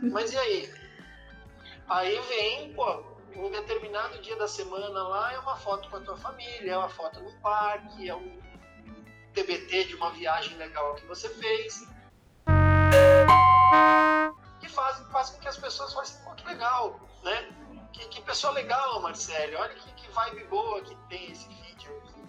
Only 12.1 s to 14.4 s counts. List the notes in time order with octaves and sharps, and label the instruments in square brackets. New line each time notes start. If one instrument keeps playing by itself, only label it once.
[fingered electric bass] F#1 [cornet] D#4
[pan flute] C#5
[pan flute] F#5 [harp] C6
[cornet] D#4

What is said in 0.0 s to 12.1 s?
Mas e aí? Aí vem, pô, um determinado dia da semana lá é uma foto com a tua família, é uma foto no parque, é um TBT de uma viagem legal que você fez,